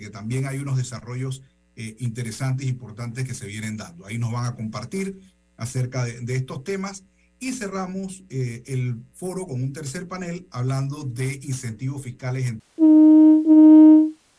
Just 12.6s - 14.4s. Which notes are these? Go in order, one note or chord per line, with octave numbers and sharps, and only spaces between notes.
D#4
D#4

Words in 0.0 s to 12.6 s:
que también hay unos desarrollos eh, interesantes importantes que se vienen dando. Ahí nos van a compartir acerca de, estos temas y cerramos eh, el foro con un tercer panel hablando de incentivos fiscales en